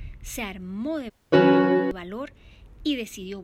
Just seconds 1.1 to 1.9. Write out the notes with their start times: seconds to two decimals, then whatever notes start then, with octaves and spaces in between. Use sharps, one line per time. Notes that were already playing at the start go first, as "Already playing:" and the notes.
1.32 F#3 C4 C#4 F#4 B4 C#5